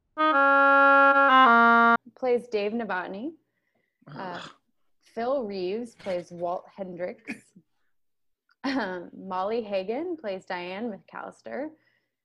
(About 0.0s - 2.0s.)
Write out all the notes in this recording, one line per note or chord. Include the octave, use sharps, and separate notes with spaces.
D#4
C#4
C#4
C4
A#3